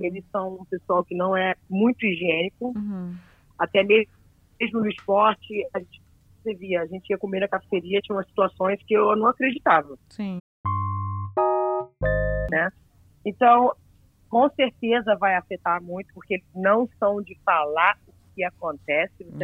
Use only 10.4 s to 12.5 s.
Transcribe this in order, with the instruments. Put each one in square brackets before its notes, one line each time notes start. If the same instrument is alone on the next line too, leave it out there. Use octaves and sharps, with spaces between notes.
[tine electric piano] G2 C6 C#6
F#4 D#5 G#5 A#5 D#6
G#1 C5 D#5 A6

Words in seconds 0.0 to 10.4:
Eles são um pessoal que não é muito higiênico, uhum. até mesmo, mesmo no esporte, a gente via, a gente ia comer na cafeteria, tinha umas situações que eu não acreditava, Sim.